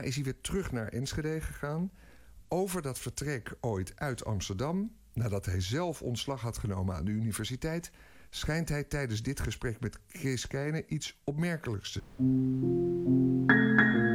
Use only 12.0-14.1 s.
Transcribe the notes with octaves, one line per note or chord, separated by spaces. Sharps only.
C3
F3
C3
A3 G#6 A#6
G#6 A#6
A#2